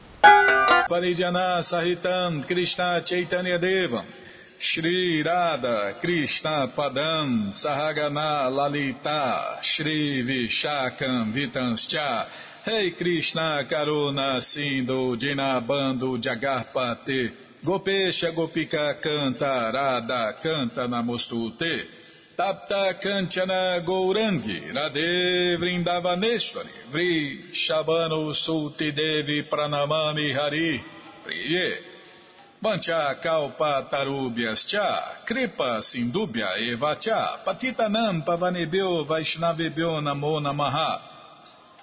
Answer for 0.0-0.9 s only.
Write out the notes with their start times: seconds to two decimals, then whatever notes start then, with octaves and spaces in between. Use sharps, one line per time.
0.24 G4 F5 F#5 G#5
0.48 C3
0.68 B3 F4